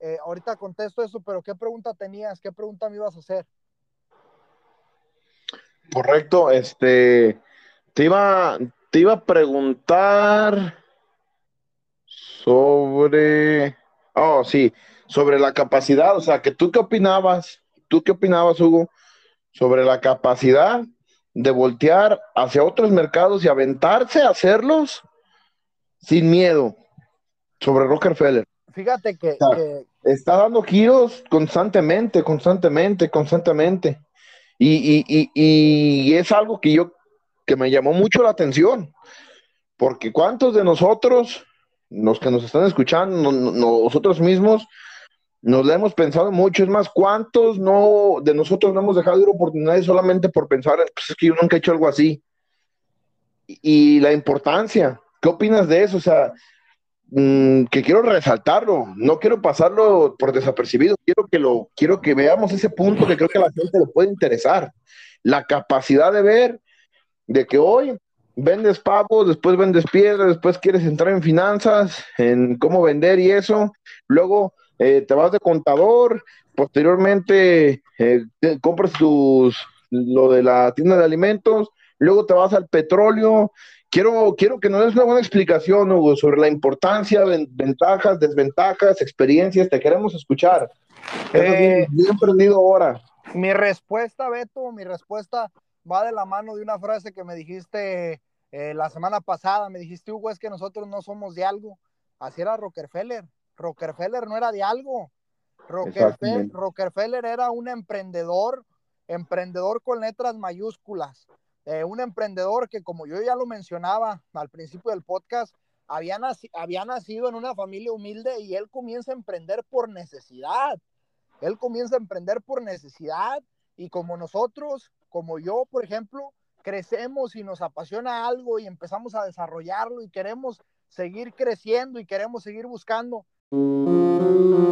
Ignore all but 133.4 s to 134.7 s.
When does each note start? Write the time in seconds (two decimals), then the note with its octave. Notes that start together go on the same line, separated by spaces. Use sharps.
133.52 C#3
133.86 F3
134.19 F#3
134.53 F3